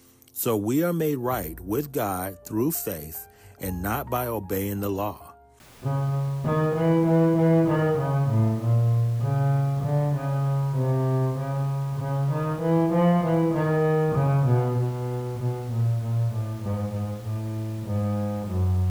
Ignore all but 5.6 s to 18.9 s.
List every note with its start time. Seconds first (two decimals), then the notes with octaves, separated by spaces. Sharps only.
5.83 C#3
6.44 D#3
6.75 E3
7.06 E3
7.37 E3
7.67 D#3
7.98 C#3
8.29 A2
8.60 A#2
9.22 C#3
9.84 D3
10.14 C#3
10.76 C3
11.37 C#3
12.00 C#3
12.31 D#3
12.61 E3
12.92 F3
13.23 E3
13.54 D#3
14.15 C#3
14.46 B2
14.77 B2
15.38 B2
15.70 A#2
16.00 A#2
16.31 A2
16.62 G#2
16.93 G#2
17.23 A2
17.86 G#2
18.47 F#2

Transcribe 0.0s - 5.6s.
So we are made right with God through faith and not by obeying the law.